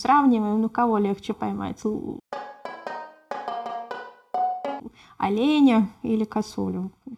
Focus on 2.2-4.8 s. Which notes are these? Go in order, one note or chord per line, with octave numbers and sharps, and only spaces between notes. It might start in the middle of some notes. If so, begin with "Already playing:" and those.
C#4
E4
D#4
C#4
A#3
A#3
B4
F#5
C#4